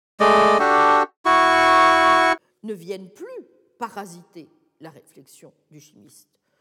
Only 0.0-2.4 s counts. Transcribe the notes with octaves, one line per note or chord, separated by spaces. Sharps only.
G#3 A3 D5 D#5
D4 F#4 G4 A4
E4 F#4 C#6